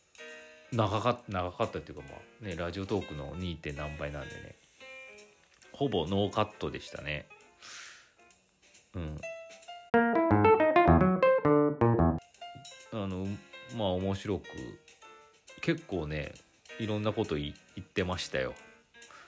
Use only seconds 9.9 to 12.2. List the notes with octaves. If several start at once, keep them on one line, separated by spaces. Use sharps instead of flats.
A#3
E4
G#2
A4
D#4
F4
E2
F#3
C5
D3
A#2
E2